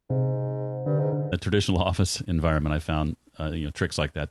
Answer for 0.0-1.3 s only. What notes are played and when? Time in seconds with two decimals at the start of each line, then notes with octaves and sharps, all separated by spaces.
0.10 G#2 C3
0.85 G2 D3
0.99 G#2
1.13 D3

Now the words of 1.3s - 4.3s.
a traditional office environment, I found uh, you know tricks like that